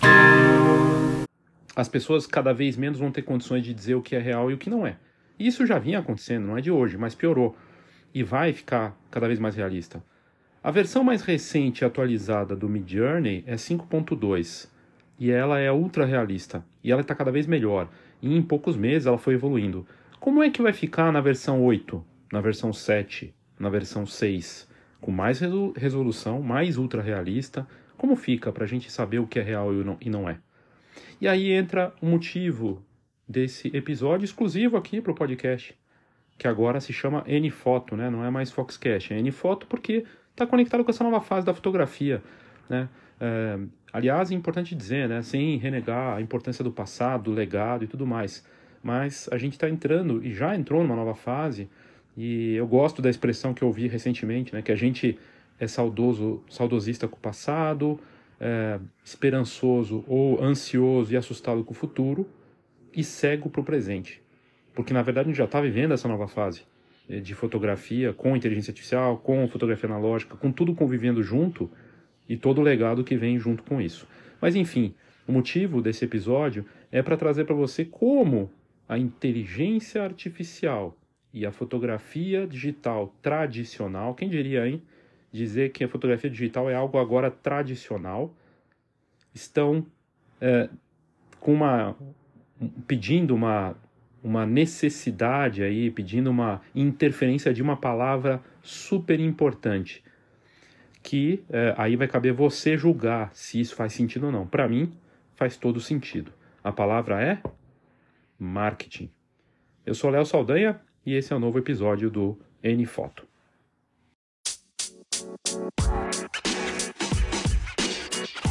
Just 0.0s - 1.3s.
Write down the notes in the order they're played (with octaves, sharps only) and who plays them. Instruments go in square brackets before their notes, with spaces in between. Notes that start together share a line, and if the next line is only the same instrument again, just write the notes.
[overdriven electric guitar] C3 [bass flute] D#3 [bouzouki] G3 A#4 D#5 [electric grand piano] C6 G#6 A6